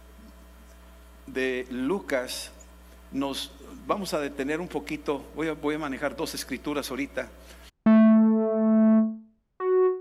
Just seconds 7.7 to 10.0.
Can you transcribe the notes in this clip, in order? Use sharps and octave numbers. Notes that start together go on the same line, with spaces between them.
A3
F#4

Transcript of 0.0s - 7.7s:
de Lucas nos vamos a detener un poquito, voy a, voy a manejar dos escrituras ahorita,